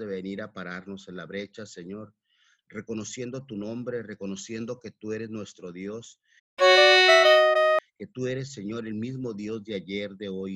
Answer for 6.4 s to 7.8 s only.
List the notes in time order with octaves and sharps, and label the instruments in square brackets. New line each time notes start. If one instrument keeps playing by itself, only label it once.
[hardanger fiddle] F#4 [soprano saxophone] C#5
[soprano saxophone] D5
E5
D#5
D#5